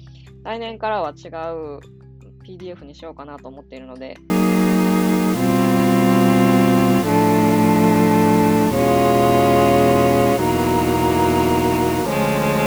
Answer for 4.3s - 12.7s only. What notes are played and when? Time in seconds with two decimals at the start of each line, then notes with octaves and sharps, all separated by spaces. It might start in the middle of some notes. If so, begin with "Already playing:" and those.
Already playing: F#3 A#3 D#4 G#4
5.38 B2 G3 C4 F4
7.06 A2 F3 A3 D4
8.73 E2 B2 G#3 C#4 F4
10.41 E2 B2 F#3 A#3 D#4
12.08 D2 D3 F3 G#3 C#4